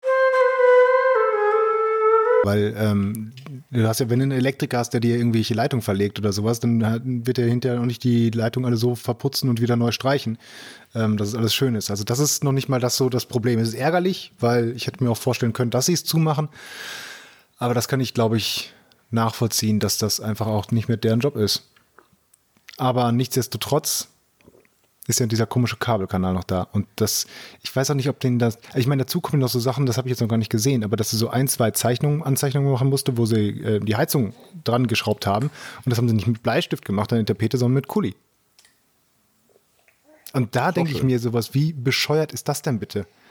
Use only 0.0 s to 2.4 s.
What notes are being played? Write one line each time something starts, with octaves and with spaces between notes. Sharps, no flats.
C5
C5
B4
C5
B4
C5
A4
G#4
A4
B4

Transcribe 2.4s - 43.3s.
weil ähm, du hast ja, wenn du einen Elektriker hast, der dir irgendwelche Leitung verlegt oder sowas, dann wird er hinterher noch nicht die Leitung alle so verputzen und wieder neu streichen, ähm, dass es alles schön ist. Also das ist noch nicht mal das so das Problem. Es ist ärgerlich, weil ich hätte mir auch vorstellen können, dass sie es zumachen. Aber das kann ich, glaube ich, nachvollziehen, dass das einfach auch nicht mehr deren Job ist. Aber nichtsdestotrotz ist ja dieser komische Kabelkanal noch da. Und das, ich weiß auch nicht, ob den das, ich meine, dazu kommen noch so Sachen, das habe ich jetzt noch gar nicht gesehen, aber dass sie so ein, zwei Zeichnungen, Anzeichnungen machen musste, wo sie äh, die Heizung dran geschraubt haben. Und das haben sie nicht mit Bleistift gemacht an der Tapete, sondern mit Kuli. Und da denke ich mir sowas, wie bescheuert ist das denn bitte?